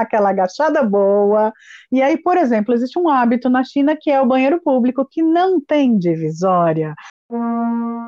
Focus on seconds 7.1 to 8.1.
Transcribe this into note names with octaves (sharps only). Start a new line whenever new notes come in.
A#3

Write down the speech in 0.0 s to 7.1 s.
aquela agachada boa. E aí, por exemplo, existe um hábito na China que é o banheiro público que não tem divisória.